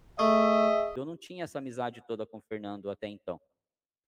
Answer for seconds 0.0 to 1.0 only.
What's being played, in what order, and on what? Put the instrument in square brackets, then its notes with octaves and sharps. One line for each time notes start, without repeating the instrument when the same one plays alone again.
[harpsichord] A3 [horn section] G#4 D#5 E5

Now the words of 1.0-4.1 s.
Eu não tinha essa amizade toda com o Fernando até então.